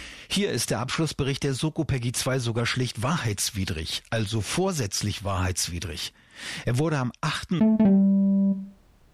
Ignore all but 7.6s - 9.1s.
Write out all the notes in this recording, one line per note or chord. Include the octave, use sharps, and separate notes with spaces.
A3
A3
G3